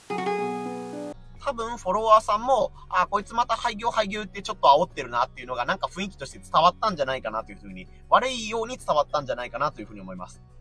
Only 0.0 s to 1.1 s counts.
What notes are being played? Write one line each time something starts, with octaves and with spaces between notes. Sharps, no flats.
F#3 G#4
F#4
G#4
B2
B3
D4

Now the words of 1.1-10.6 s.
多分フォロワーさんも、あ、こいつまた廃業廃業ってちょっと煽ってるなっていうのがなんか雰囲気として伝わったんじゃないかなというふうに、悪いように伝わったんじゃないかなというふうに思います。